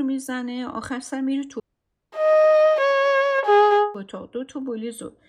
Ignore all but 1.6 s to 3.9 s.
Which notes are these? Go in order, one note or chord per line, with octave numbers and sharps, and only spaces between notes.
D#5
C#5
G#4